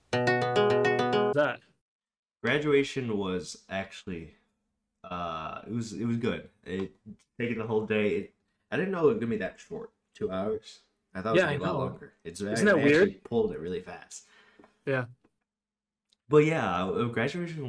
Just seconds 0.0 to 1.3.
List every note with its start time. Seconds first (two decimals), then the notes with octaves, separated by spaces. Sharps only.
0.13 B2
0.27 F#4
0.42 B3
0.56 G#3
0.70 B2
0.85 F#4
0.99 B3
1.13 G#3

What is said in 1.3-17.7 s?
that Graduation was actually, uh, it was it was good. It taking the whole day. It, I didn't know it was gonna be that short. Two hours. I thought it was Yeah, gonna be a lot longer. It's Isn't that actually weird? Pulled it really fast. Yeah. But yeah, uh, graduation